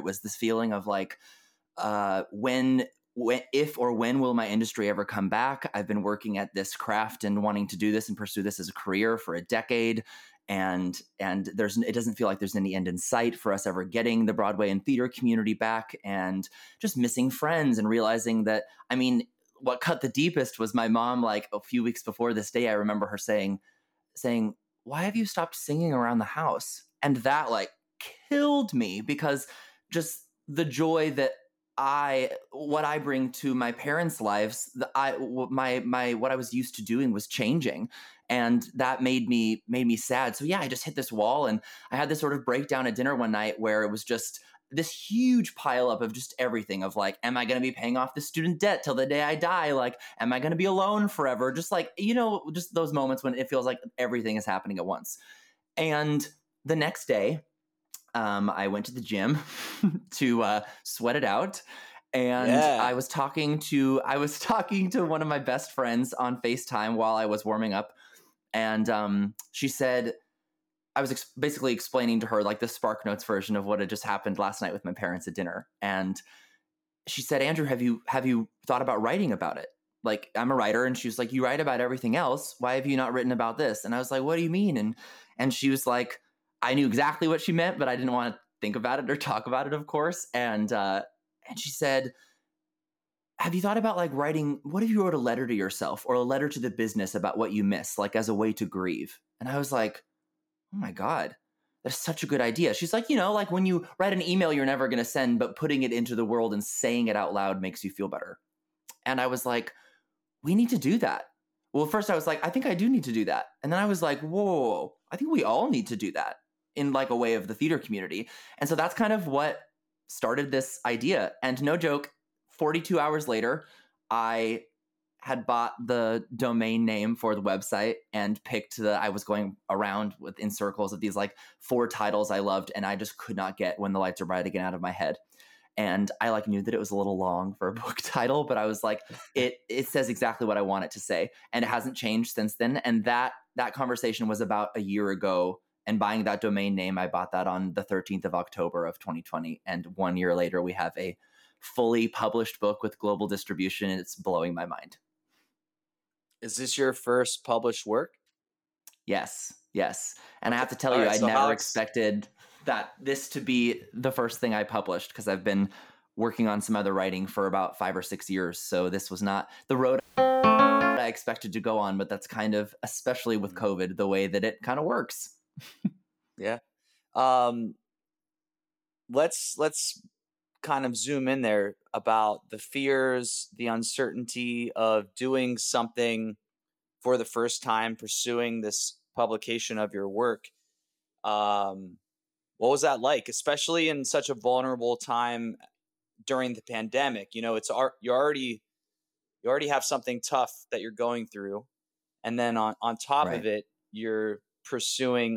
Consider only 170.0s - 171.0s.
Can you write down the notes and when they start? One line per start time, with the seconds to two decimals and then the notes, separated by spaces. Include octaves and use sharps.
170.17 C4
170.44 A3
170.59 C#4
170.81 F4